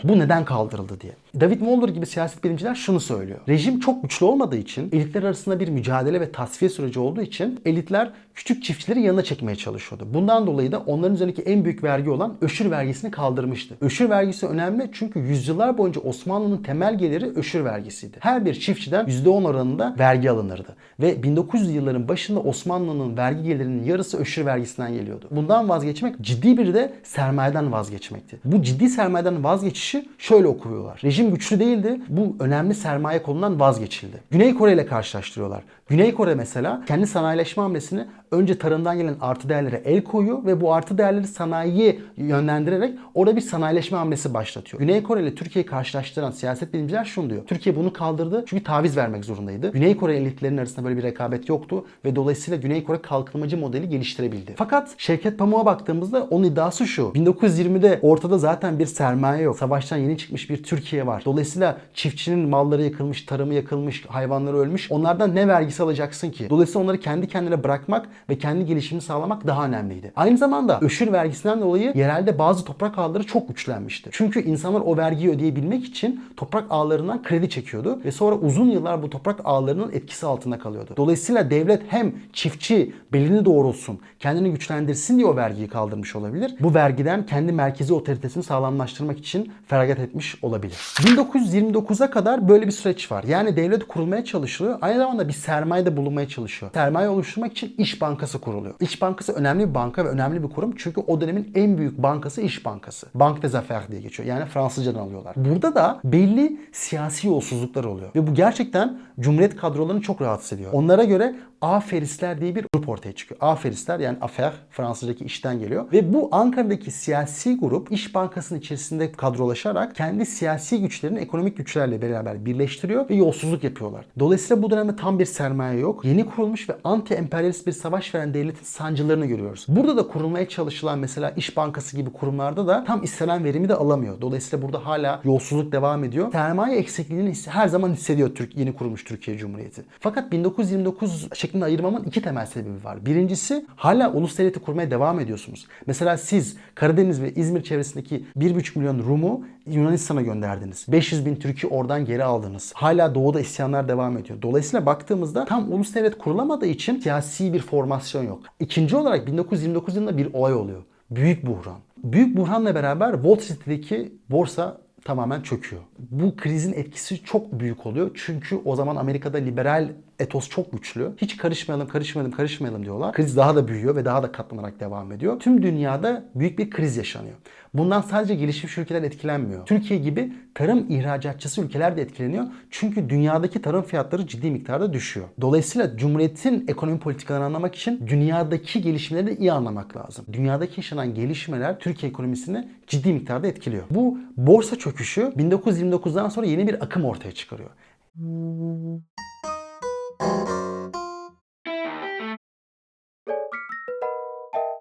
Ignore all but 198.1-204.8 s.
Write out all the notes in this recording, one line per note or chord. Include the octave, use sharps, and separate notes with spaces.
E3
A#5
D#4 D#6
B4
D2 E3 F3 G3 G#3
F#2 A#4 C5 D5
F4
E4
D#2
G4
A3
G#4 A4 C#5 D5 G#5
D6 F6 B6 C#7
E6 A#6
B4
A#4 B4 D#5 F#5 B5
A#4 D#5 E5 G5 A5